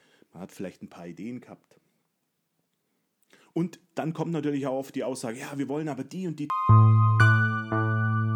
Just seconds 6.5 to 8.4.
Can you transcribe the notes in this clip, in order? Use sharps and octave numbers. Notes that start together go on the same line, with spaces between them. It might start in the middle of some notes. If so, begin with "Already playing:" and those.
Already playing: C6 D#6
A2
A2 D6 F#6
A2